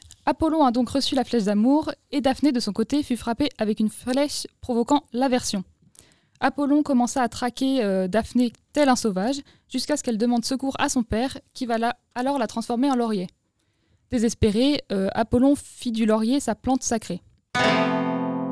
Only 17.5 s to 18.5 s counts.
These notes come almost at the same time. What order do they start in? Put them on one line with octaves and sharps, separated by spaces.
B3 C3 A3 F3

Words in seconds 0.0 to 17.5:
Apollon a donc reçu la flèche d'amour et Daphné de son côté fut frappée avec une flèche provoquant l'aversion. Apollon commença à traquer euh, Daphné tel un sauvage jusqu'à ce qu'elle demande secours à son père qui va alors la transformer en laurier. Désespéré, euh, Apollon fit du laurier sa plante sacrée.